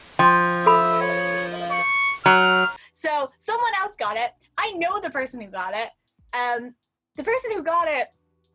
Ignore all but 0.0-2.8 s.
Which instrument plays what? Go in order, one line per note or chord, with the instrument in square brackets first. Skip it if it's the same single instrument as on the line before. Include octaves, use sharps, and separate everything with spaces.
[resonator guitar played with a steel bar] F3 [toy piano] G5
[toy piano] A4 B5 [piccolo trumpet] E5
[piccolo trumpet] C#5
C#6
[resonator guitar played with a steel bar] F#3 [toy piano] A#5 [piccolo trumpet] F6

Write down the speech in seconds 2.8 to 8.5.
So someone else got it. I know the person who got it. Um, the person who got it,